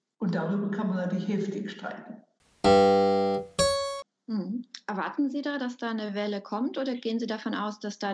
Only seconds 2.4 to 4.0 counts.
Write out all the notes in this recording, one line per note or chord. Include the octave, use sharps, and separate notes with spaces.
G2
C#5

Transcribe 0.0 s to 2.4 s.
Und darüber kann man natürlich heftig streiten.